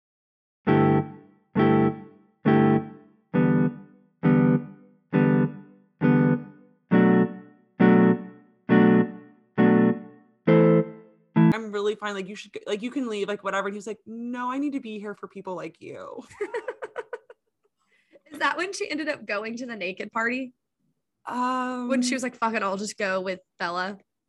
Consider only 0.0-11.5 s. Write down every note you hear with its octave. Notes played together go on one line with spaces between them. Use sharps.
G2 D3 A3 E4 G4
G2 D3 A3 E4 G4
G2 D3 A3 E4 G4
E2 D3 G3 B3
E2 D3 G3 B3
E2 D3 G3 B3
E2 D3 G3 B3
B2 F#3 A3 D4 F#4
B2 F#3 A3 D4 F#4
B2 F#3 A3 D4 F#4
B2 F#3 A3 D4 F#4
E3 A3 E4 A4 C5
E3 A3 E4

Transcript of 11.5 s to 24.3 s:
i'm really fine like you should like you can leave like whatever and he was like no i need to be here for people like you Is that when she ended up going to the naked party? um When she was like, fuck it, I'll just go with Bella.